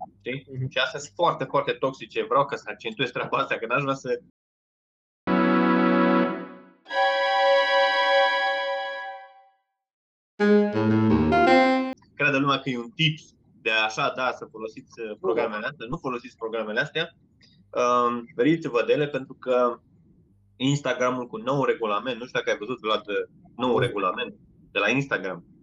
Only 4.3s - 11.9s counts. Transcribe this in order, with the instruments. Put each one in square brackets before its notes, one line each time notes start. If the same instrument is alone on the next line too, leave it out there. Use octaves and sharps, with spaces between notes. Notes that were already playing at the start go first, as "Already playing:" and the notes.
[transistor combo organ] F#3 B3 C#4 E4
[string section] C#5 G5 B5 G#6
[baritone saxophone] G#3
A2
A2
D#2
F4
C4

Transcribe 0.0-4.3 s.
Știi? Uh-huh. Și astea sunt foarte, foarte toxice. Vreau ca să accentuez treaba asta, că n-aș vrea să